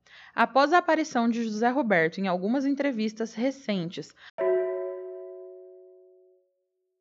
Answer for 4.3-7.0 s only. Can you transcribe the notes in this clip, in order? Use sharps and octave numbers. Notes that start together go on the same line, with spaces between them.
F#4 C#5 E5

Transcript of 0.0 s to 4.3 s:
Após a aparição de José Roberto em algumas entrevistas recentes